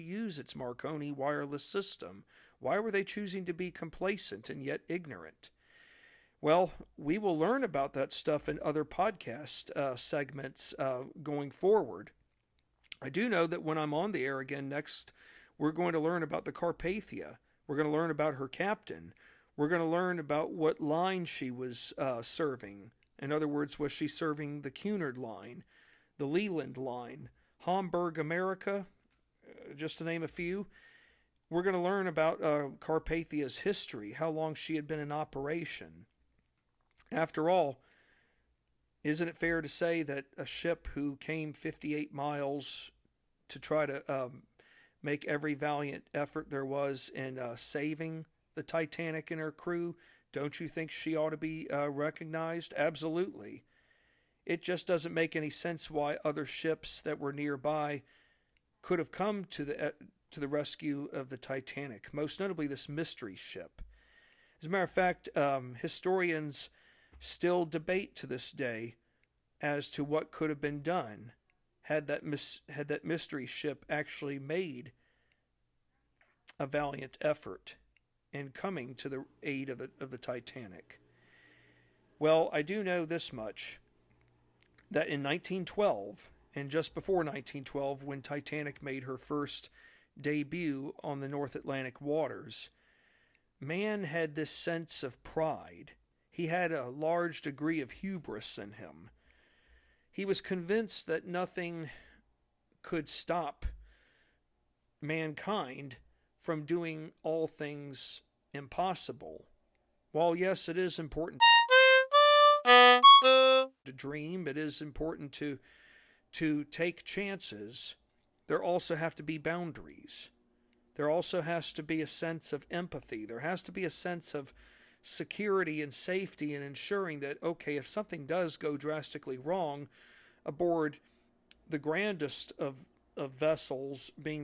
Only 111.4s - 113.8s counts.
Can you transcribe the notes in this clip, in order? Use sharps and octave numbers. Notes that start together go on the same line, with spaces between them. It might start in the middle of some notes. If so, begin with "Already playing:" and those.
A#5
C5
D5
B3
C#6
C4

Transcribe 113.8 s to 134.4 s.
to dream, it is important to to take chances, there also have to be boundaries. There also has to be a sense of empathy. There has to be a sense of security and safety and ensuring that, okay, if something does go drastically wrong aboard the grandest of, of vessels, being